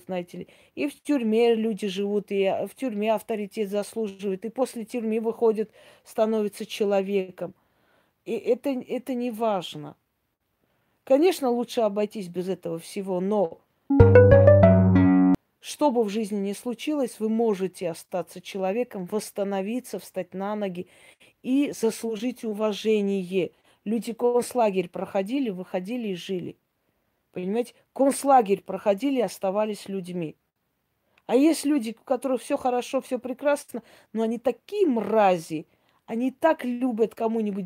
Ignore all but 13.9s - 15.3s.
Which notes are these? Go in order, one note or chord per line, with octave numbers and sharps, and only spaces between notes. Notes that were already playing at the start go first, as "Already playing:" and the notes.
Already playing: C#4
G2 A#4
B4
G2 C#5
D5
F#3 E5
C#4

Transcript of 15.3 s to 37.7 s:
что бы в жизни ни случилось, вы можете остаться человеком, восстановиться, встать на ноги и заслужить уважение. Люди концлагерь проходили, выходили и жили. Понимаете? Концлагерь проходили и оставались людьми. А есть люди, у которых все хорошо, все прекрасно, но они такие мрази, они так любят кому-нибудь